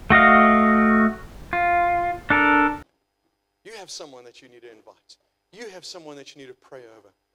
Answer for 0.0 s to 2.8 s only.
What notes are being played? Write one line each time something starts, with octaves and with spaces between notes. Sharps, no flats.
A3 F#4 D#5 F5
F4
D4 A4 A#4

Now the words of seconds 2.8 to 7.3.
You have someone that you need to invite. You have someone that you need to pray over.